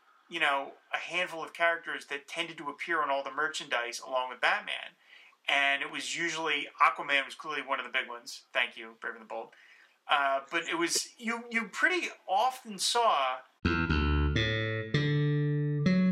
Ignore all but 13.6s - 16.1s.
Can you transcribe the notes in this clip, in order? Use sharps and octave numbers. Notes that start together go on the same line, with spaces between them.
E2
D2
A2
D3
F#3